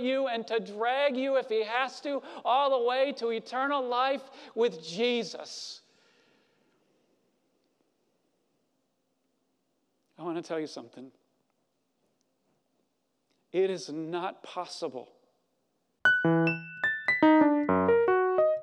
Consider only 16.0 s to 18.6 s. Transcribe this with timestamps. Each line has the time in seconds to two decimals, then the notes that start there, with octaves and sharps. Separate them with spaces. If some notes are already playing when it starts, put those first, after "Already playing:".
16.05 F#6
16.24 E3
16.47 E7
16.84 A6
17.08 B6
17.22 D#4
17.41 D4
17.69 F#2
17.88 A#4
18.08 F#4
18.38 D#5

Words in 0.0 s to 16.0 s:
you and to drag you, if He has to, all the way to eternal life with Jesus. I want to tell you something. It is not possible